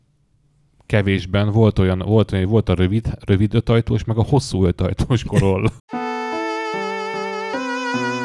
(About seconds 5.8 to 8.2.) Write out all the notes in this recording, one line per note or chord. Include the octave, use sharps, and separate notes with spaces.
B3 A4
E4
G3
G3
C4 B4
B2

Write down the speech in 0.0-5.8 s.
kevésben volt olyan, volt, olyan, volt a rövid, rövid ötajtós, meg a hosszú ötajtós Corolla.